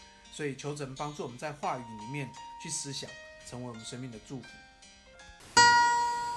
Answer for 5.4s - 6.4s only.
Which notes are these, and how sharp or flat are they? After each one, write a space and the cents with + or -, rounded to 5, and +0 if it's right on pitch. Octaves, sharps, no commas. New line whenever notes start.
A#4 +40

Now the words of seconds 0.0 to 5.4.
所以，求神帮助我们在话语里面去思想，成为我们生命的祝福。